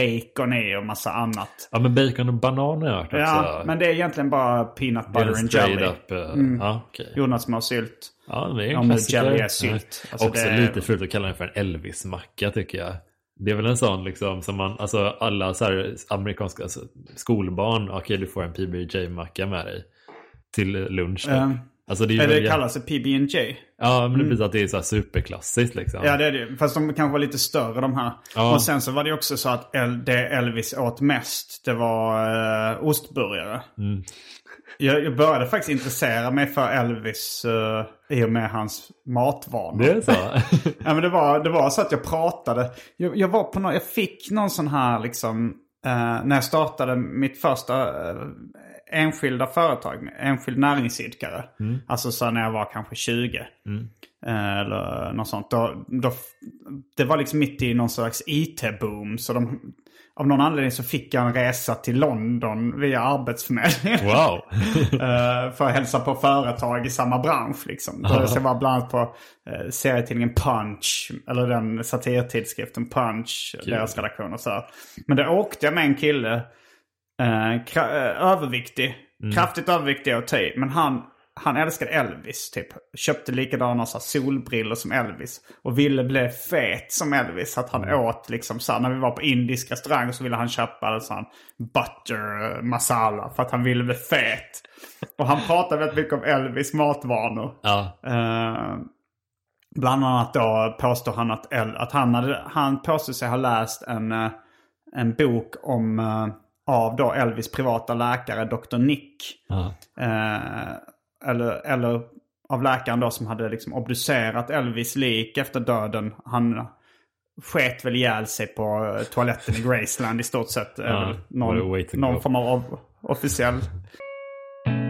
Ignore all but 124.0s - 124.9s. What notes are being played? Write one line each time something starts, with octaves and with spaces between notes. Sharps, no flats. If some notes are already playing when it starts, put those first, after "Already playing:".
Already playing: C#5
B2 A3 C#4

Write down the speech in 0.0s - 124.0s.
bacon i och massa annat. ja, men bacon och banan har jag. Ja, men det är egentligen bara peanut butter and jelly. up... Uh, Mm. Ja, okej. Jordnötssmörsylt. Ja, det är en men klassiker. jelly är sylt. Alltså, Också det är- lite fult att kalla den för en Elvis-macka tycker jag. Det är väl en sån liksom som man, alltså alla så här amerikanska alltså, skolbarn, okej du får en PBJ-macka med dig till lunch. Um, Alltså det är Eller det kallas det PB&J. Ja, men det blir så att det är så här superklassiskt liksom. Ja det är det Fast de kanske var lite större de här. Ja. Och sen så var det också så att El- det Elvis åt mest det var eh, ostburgare. Mm. Jag, jag började faktiskt intressera mig för Elvis eh, i och med hans matvanor. Det är så? Ja, men det, var, det var så att jag pratade. Jag, jag var på någon, jag fick någon sån här liksom. Eh, när jag startade mitt första eh, enskilda företag. Enskild näringsidkare. Alltså så när jag var kanske 20. Eh, eller något sånt. Då, då det var liksom mitt i någon slags IT-boom. Så de, av någon anledning så fick jag en resa till London via Arbetsförmedlingen. Wow! Eh, för att hälsa på företag i samma bransch. Liksom. Jag var bland annat på uh, serietidningen Punch. Eller den satirtidskriften Punch. Deras redaktion och så. här. Men då åkte jag med en kille. Kra- uh, överviktig. Kraftigt överviktig och i. Men han, han älskade Elvis. Typ. Köpte likadana så här, solbrillor som Elvis. Och ville bli fet som Elvis. Att han åt liksom så här, när vi var på indisk restaurang så ville han köpa en sån butter eh, masala. För att han ville bli fet. Och han pratade väldigt mycket om Elvis matvanor. Ja. Eh, bland annat då påstår han att, El- att han, hade, han påstår sig ha läst en, eh, en bok om av då Elvis privata läkare Dr. Nick. Ja. Eh, eller, eller av läkaren då som hade liksom obducerat Elvis lik efter döden. Han sket väl ihjäl sig på eh, toaletten i Graceland i stort sett. Ja, någon, någon go. form av of- officiell